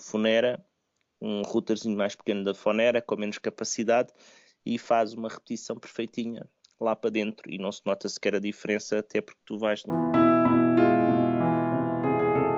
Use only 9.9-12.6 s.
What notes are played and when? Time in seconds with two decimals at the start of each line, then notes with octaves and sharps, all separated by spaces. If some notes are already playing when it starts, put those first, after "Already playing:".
Already playing: C3 E3 B3 F4
10.14 B2 E4
10.45 B2 E4
10.77 G#3 F4
11.09 B2
11.40 E3
11.72 C3
12.03 C3 G#4
12.19 G#4
12.35 C3 A4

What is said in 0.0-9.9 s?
Fonera, um routerzinho mais pequeno da Fonera, com menos capacidade, e faz uma repetição perfeitinha lá para dentro e não se nota sequer a diferença, até porque tu vais de